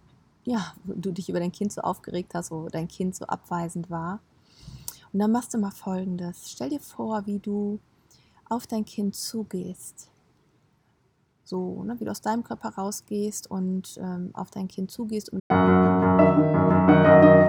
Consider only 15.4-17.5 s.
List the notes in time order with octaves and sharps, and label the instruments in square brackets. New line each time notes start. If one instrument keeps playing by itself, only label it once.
[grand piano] F#2 F#5
F#2
F#2
F#2
D#3 E5
D#3
F#2
F#2
D#3 F#5
F#2 D#5
D#3 D#5